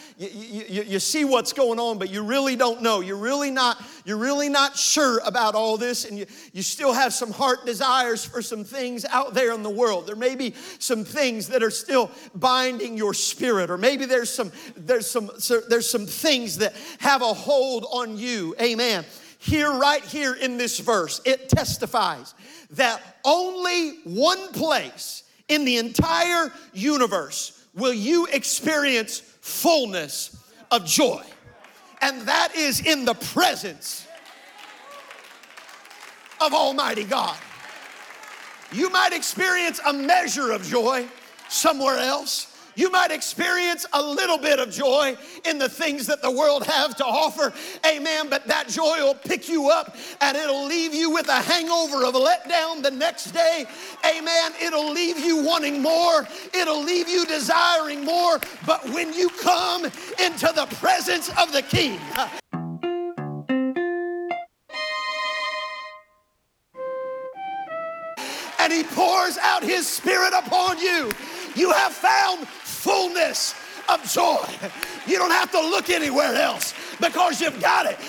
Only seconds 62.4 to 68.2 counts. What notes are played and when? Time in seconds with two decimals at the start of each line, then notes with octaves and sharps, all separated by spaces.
62.53 E2
62.83 F4
63.18 D2
63.49 C4
63.76 F4
64.31 F5
64.73 D#5 C6
66.76 C5
67.36 G5
67.70 E5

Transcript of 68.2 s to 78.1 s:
and He pours out His Spirit upon you, you have found fullness of joy. You don't have to look anywhere else because you've got it.